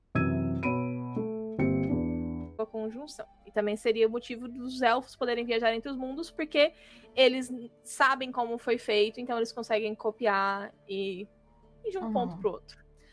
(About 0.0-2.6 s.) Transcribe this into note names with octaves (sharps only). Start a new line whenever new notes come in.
F#2 C3 E3 E6 G#6 D#7
B2 C#5 B5 D7 D#7
A3
G1 A#3 C4 G4 C#7
E2 D4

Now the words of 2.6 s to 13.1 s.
a conjunção. E também seria o motivo dos elfos poderem viajar entre os mundos, porque eles sabem como foi feito, então eles conseguem copiar e ir de um uhum. ponto pro outro.